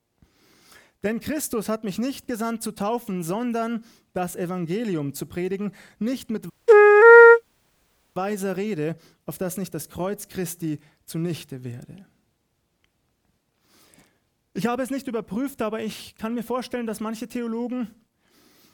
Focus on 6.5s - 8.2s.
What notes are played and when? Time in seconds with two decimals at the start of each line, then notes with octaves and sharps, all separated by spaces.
6.68 A#4
6.72 G#4
7.02 A#4